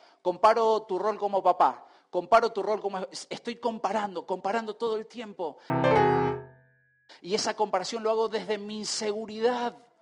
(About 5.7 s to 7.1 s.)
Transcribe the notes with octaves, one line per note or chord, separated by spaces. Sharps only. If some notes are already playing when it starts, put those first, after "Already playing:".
Already playing: E1 E2 C3
C5 D5
A4
F#4 G#4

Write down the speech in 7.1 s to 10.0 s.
Y esa comparación lo hago desde mi inseguridad.